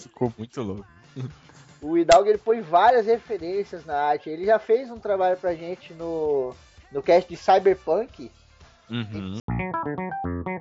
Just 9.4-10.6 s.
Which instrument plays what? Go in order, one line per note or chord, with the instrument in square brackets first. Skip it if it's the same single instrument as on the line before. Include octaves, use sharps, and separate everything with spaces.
[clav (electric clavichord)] A#1
F#3
E4
D3
F#3
G5
F2
F#3